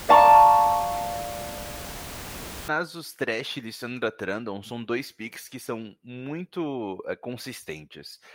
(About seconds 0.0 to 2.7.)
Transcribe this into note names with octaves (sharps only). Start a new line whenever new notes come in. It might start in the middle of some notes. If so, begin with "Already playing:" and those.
D5 F5 A5 A#5 C#6